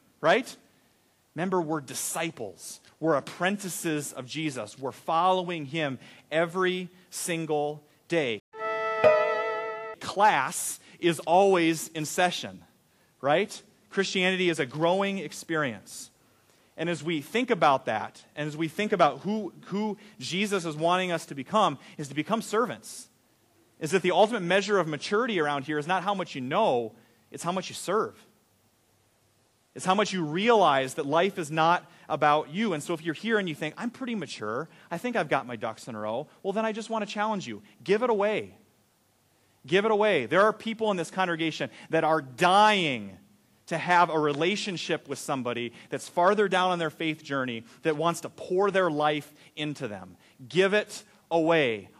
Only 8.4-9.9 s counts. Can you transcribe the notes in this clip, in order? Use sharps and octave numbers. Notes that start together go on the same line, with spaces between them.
A4 E5
B4 D#5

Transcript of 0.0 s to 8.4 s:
right? Remember, we're disciples. We're apprentices of Jesus. We're following him every single day.